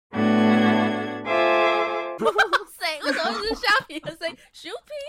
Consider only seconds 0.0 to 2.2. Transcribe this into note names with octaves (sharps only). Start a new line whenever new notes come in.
A2 A3 B3 D4 F#4 G#6
F4 A4 C5 E5 G#5 D6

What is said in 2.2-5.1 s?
谁？为什么是虾皮的声音？虾皮？